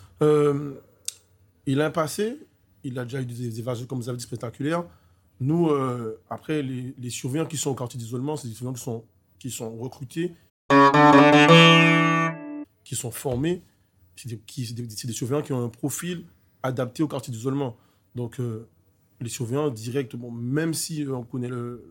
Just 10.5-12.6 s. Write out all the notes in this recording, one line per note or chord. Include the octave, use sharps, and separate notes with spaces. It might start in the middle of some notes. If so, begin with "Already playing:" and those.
C#3
D3
C#3
D3
D3
E3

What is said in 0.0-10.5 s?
il a un passé, il a déjà eu des évasions, comme vous avez dit, spectaculaires. Nous, après, les, les surveillants qui sont au quartier d'isolement, c'est des surveillants qui sont qui sont recrutés,